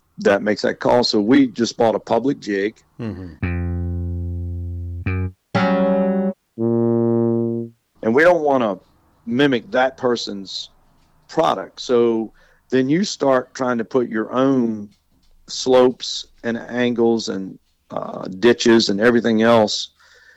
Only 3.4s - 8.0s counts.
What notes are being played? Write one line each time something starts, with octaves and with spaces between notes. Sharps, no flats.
F2
F#2
F#3 G3 C#4
A#2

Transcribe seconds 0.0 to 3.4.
that makes that call. So we just bought a public jig, mm-hmm.